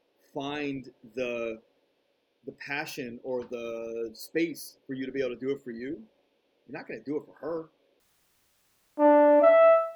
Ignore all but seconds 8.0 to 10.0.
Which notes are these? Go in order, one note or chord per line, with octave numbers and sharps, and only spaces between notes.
D4
E5